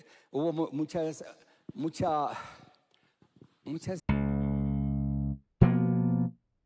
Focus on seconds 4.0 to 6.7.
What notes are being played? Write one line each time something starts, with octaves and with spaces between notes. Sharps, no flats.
C#2
B2 F3 A#3 B3